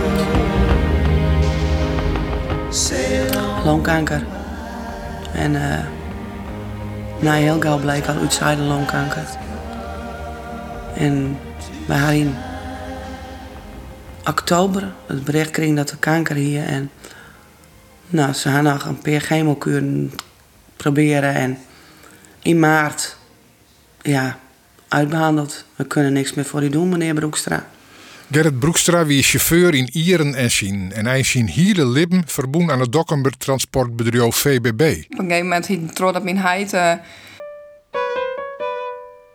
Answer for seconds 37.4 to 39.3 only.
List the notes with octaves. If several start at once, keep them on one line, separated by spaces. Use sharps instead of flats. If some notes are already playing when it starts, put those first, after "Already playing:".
Already playing: D5
B4 C#5
C5
C#5
B4 D5